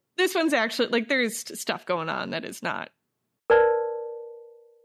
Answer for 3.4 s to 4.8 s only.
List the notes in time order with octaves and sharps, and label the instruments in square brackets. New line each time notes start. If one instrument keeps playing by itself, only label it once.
[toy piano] A#4 B4 D5 A5